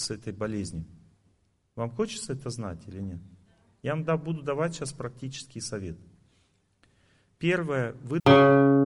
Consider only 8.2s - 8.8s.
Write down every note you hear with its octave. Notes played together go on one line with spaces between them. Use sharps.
C#3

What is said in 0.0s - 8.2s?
с этой болезнью. Вам хочется это знать или нет? Я вам да, буду давать сейчас практический совет. Первое, вы